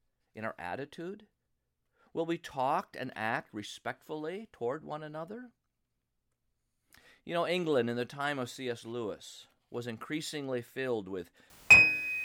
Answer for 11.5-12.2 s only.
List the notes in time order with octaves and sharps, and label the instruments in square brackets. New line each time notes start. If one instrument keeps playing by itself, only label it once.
[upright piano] D#7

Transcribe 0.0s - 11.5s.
in our attitude? Will we talk and act respectfully toward one another? You know, England in the time of C.S. Lewis was increasingly filled with